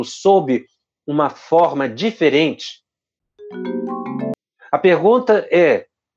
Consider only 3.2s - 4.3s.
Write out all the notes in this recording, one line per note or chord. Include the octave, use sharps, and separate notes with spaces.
G#4
F#3 B3 F#4
A#3 B3 D#4 G4 C5
G5 C6 C#6
C#3 G#3 A#3 C4
F#3 A#3 A4 C5 D5 E5